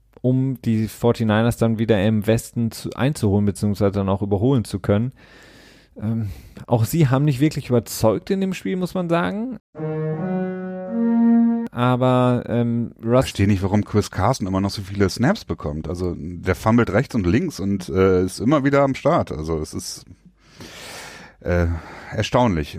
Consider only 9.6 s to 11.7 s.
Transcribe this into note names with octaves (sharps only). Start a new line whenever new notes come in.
D#3
F#3
A#3